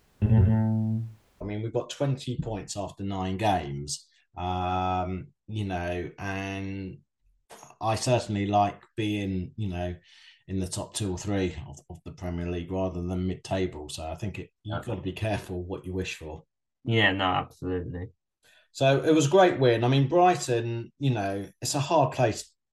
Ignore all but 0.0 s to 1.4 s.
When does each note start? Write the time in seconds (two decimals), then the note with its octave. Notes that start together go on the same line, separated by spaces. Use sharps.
0.22 G#2
0.29 A2
0.37 F#2
0.45 A2